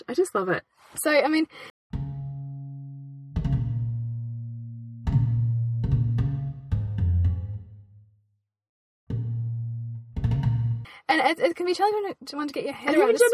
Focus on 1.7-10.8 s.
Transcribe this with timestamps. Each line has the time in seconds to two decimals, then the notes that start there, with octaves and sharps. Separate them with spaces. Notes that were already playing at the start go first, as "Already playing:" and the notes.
1.93 C#3
3.36 D#3
3.44 C#3
3.52 A#2
5.07 C#3
5.12 A#2
5.84 C#3
5.91 A#2
6.18 C#3
6.72 G#2
6.98 F2
7.24 G#2
9.10 A#2
10.16 C#3
10.24 A#2
10.31 C#3
10.43 A#2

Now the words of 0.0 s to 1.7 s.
I just love it. So, I mean,